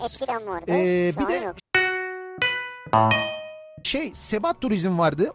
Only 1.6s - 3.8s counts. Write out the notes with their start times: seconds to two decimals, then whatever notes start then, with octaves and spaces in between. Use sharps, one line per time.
1.75 F#4
2.42 B4
2.93 A2
3.11 D#5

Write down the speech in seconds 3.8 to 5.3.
şey Sebat Turizm vardı.